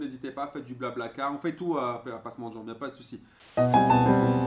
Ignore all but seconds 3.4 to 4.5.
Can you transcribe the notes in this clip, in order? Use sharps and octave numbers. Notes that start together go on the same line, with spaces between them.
B2 D#5
G3 C4 G#5
B2 A5
G3 C4
B2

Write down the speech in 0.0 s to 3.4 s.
n'hésitez pas, faites du blabla car. On fait tout à, à Passement de Jambes, y a pas de souci.